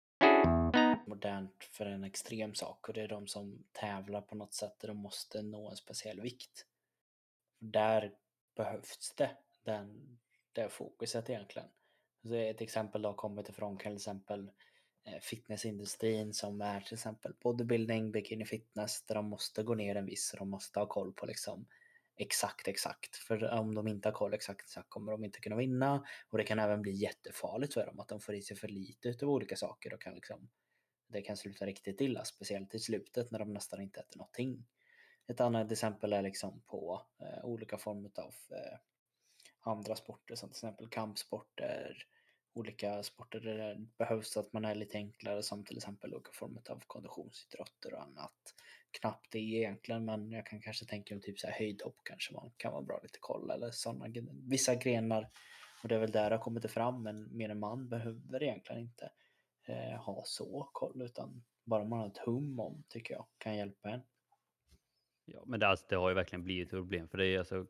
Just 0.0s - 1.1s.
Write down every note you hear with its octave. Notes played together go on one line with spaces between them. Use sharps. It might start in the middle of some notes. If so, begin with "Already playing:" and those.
C#4 D4 E4 F#4 G#4 A4
E2
B3 D#4 A#5